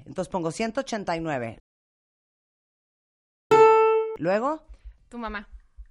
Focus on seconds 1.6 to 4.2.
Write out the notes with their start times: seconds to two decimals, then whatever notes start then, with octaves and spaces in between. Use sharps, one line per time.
3.51 A4